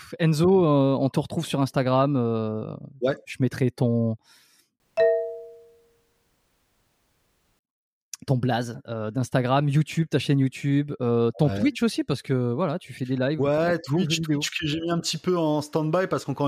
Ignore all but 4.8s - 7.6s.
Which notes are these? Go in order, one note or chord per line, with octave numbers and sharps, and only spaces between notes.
A#4 E5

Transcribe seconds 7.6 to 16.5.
ton blaze euh, d'Instagram, YouTube, ta chaîne YouTube, euh, ton Ouais. Twitch aussi parce que voilà, tu fais des lives. Ouais, Twitch. Twitch que j'ai mis un petit peu en stand-by parce qu'encore